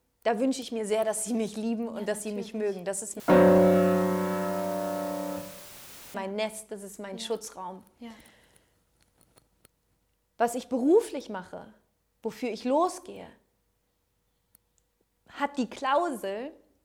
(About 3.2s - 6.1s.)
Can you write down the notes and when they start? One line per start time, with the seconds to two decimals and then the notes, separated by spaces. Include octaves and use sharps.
3.28 G2 F#3 C4